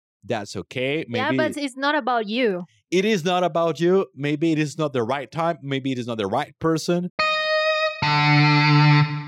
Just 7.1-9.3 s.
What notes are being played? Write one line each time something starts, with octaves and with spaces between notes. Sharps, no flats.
D#5
D3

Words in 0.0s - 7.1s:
That's okay. yeah, but it's not about you. it is not about you. Maybe it is not the right time. Maybe it is not the right person.